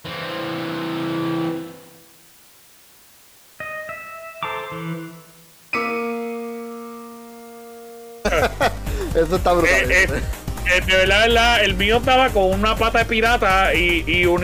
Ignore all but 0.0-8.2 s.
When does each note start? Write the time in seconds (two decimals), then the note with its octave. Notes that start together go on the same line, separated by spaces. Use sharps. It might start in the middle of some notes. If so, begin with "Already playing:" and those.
0.05 E3 C4
3.60 D#5
3.89 E5
4.43 A4 C5 A5 A#5 D6
4.72 E3
5.73 A#3 D6 E6 B6 C#7 D#7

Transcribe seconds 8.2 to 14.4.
exacto. eso está brutal. Eh, eh, de verdad, verdad, el mío estaba con una pata de pirata y, y un